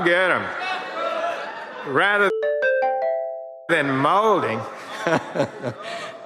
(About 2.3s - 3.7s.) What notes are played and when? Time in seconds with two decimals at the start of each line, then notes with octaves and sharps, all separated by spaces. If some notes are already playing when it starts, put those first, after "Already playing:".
Already playing: A4
2.43 D5
2.62 C5 G6
2.82 G5
3.02 E5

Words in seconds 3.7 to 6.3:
than molding, uh,